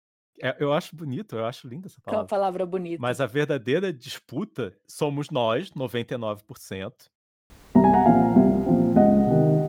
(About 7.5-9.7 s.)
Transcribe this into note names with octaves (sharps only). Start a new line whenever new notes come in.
C2 A#5
G#5
F#5 A#5
A#2 F3 C4 F5 G#5
C2
A#2 F3 C4
C#2 D#5 F#5
C3 D#3